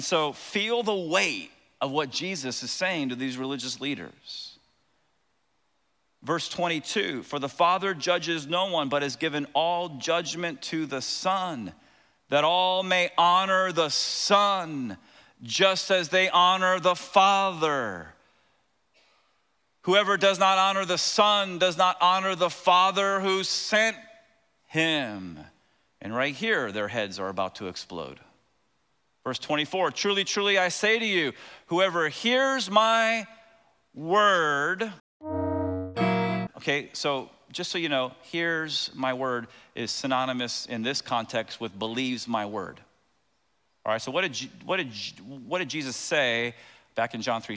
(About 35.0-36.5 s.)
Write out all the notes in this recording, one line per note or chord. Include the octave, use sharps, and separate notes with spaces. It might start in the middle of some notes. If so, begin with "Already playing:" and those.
F#2 D#4
A#2 F#3 E4 A#4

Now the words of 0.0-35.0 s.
so feel the weight of what Jesus is saying to these religious leaders. Verse 22 For the Father judges no one, but has given all judgment to the Son, that all may honor the Son, just as they honor the Father. Whoever does not honor the Son does not honor the Father who sent him. And right here, their heads are about to explode. Verse 24 Truly, truly, I say to you, whoever hears my word,